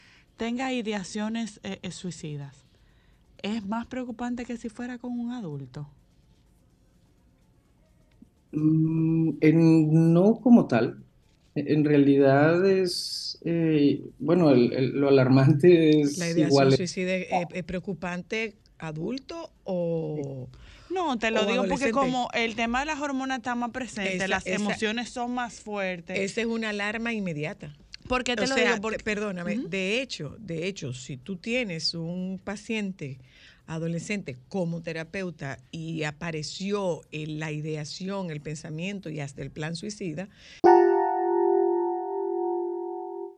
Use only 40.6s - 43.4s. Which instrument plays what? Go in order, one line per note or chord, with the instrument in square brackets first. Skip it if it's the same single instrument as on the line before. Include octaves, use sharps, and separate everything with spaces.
[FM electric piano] F4 G4 F#5 A5 A#5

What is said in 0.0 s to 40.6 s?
tenga ideaciones eh, eh, suicidas, es más preocupante que si fuera con un adulto. Mm, en- no como tal. En realidad es, eh, bueno, el- el- lo alarmante es ¿La ideación igual. suicida es, es preocupante adulto o...? No, te lo digo porque como el tema de las hormonas está más presente, Esa- las esa- emociones son más fuertes. Esa es una alarma inmediata. ¿Por qué te o lo sea, digo? Porque- perdóname, de hecho, de hecho, si tú tienes un paciente adolescente como terapeuta y apareció la ideación, el pensamiento y hasta el plan suicida,